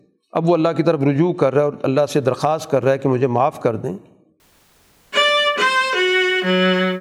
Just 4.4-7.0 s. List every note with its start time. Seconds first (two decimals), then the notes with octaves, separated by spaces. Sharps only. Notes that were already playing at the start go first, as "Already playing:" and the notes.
5.14 D5
5.58 C5
5.95 F#4
6.45 F#3